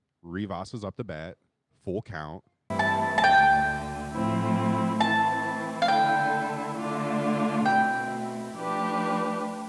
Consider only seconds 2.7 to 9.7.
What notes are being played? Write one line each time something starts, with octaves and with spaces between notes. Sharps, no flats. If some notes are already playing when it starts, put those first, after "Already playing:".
Already playing: G2 E3 A3 C4 E4
A5
A5
D2 D3 A3 G5
A2 F3 A3 C4 E4
E3 A3 C4 E4 A5
F5
D3 A3 E4 A4 G5
D3 A3 D4 F4
B2 A3 C4 E4 G5
F3 A3 D4 G4 B4